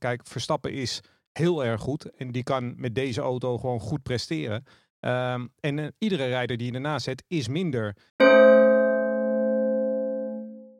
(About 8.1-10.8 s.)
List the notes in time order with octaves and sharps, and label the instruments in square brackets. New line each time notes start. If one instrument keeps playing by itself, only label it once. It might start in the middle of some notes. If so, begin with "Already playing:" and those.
[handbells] A3 C#4 C5 C#7